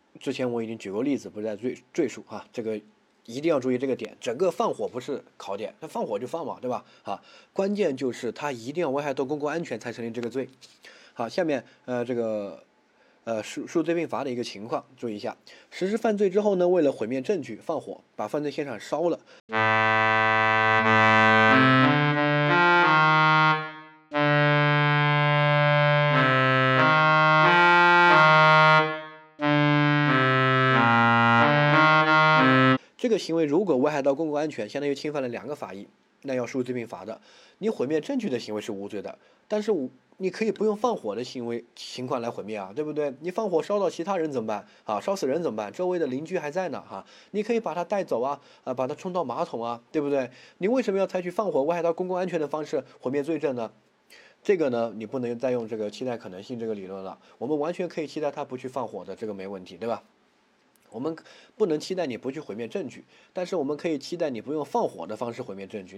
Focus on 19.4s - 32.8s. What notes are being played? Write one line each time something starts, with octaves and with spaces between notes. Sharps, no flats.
A2
A2
C3
D3
D3
F3
D#3
D3
C3
D#3
F3
D#3
D3
C3
A#2
D3
D#3
D#3
C3